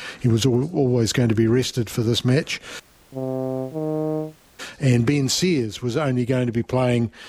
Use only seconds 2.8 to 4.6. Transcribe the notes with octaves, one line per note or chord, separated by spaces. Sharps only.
C3
D#3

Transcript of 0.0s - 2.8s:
He was al- always going to be rested for this match.